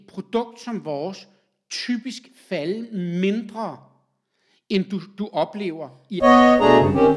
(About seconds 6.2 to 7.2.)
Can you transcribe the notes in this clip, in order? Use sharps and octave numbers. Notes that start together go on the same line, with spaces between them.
B3 C#5 D#5
B2 A3 D4 G#4 A#5
G2 C#3
D#3 C4 C#4 G4